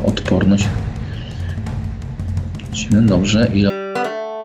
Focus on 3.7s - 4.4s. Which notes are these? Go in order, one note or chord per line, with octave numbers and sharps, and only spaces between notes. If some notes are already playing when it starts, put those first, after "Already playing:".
Already playing: G3
B3
A3